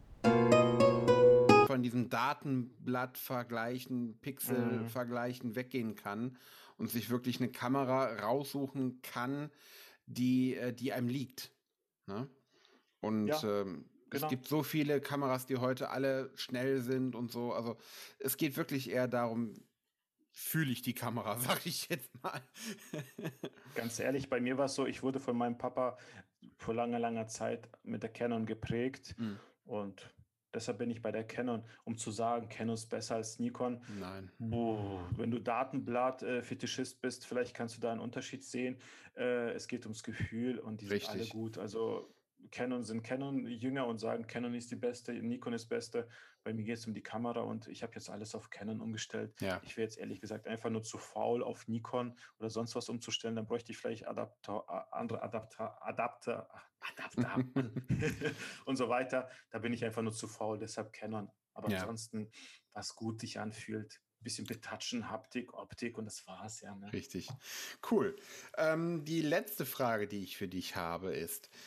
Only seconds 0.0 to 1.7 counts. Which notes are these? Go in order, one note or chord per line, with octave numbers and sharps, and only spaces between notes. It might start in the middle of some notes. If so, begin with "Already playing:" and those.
B2 A#3 F4 F5
D#5
C#5
B4
G#4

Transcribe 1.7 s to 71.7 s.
von diesem Datenblatt vergleichen, Pixel mhm. vergleichen weggehen kann und sich wirklich eine Kamera raussuchen kann, die, äh, die einem liegt. Ne? Und ja. ähm, Genau. Es gibt so viele Kameras, die heute alle schnell sind und so. Also es geht wirklich eher darum, fühle ich die Kamera, sag ich jetzt mal. Ganz ehrlich, bei mir war es so, ich wurde von meinem Papa vor langer, langer Zeit mit der Canon geprägt mhm. und deshalb bin ich bei der Canon, um zu sagen, Canon ist besser als Nikon. Nein. Oh, wenn du Datenblatt-Fetischist bist, vielleicht kannst du da einen Unterschied sehen. Äh, es geht ums Gefühl und die Richtig. sind alle gut. Also Canon sind Canon-Jünger und sagen, Canon ist die beste, Nikon ist beste. Bei mir geht es um die Kamera und ich habe jetzt alles auf Canon umgestellt. Ja. Ich wäre jetzt ehrlich gesagt einfach nur zu faul, auf Nikon oder sonst was umzustellen. Dann bräuchte ich vielleicht Adapter, andere Adapter, Adapter, Adapter und so weiter. Da bin ich einfach nur zu faul, deshalb Canon. Aber ja. ansonsten, was gut sich anfühlt, bisschen betatschen, Haptik, Optik und das war's ja. Ne? Richtig. Cool. Ähm, die letzte Frage, die ich für dich habe, ist: